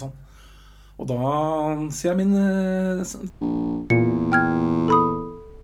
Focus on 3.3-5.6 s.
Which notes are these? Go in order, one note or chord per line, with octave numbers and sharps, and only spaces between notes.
A#1
E2 A#2 C#7
G5 F6 G#6
A4 B5 D#6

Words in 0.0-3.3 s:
og sånn. Og da ser jeg min, eh,